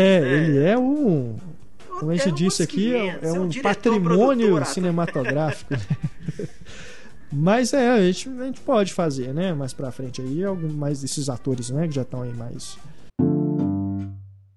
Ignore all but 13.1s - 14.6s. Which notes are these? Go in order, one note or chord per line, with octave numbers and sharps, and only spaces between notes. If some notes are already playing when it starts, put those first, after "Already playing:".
D3 F3 A3
G2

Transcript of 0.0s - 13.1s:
É, né? ele é um. Como a gente disse aqui, é, 500, é um patrimônio produtor, cinematográfico. Mas é, a gente, a gente pode fazer, né? Mais pra frente aí, algum mais desses atores, né? Que já estão aí mais